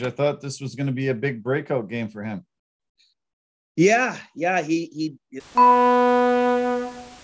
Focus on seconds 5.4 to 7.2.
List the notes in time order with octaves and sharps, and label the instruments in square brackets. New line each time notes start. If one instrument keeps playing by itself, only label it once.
[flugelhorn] B3 [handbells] B5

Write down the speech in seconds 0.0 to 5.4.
I thought this was going to be a big breakout game for him. Yeah, yeah, he he.